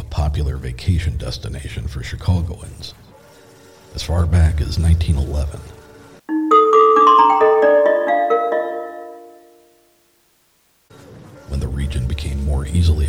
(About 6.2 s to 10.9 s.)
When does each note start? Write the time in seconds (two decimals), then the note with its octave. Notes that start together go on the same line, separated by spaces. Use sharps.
6.29 D#4
6.51 A4 D#6
6.73 A4 D6
6.96 D4 D6
7.07 C6
7.18 D4 A#5
7.30 G5
7.41 A4 D#5
7.62 D4 D5
7.86 F4 D#5
8.07 D4 F5
8.30 A#4 F5
8.52 F4 D#5